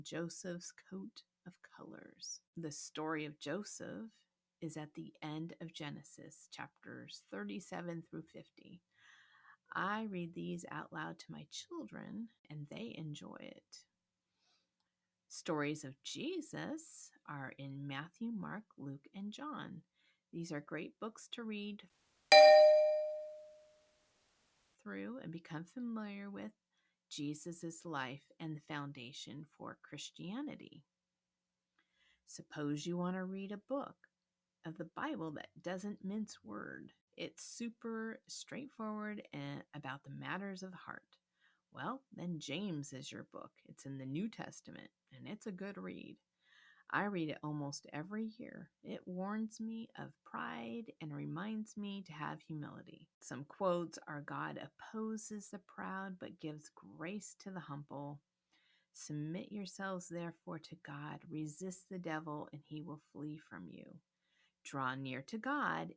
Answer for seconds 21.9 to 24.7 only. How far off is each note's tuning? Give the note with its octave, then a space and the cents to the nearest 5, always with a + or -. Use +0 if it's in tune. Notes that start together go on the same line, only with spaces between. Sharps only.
D#5 -30 G5 +0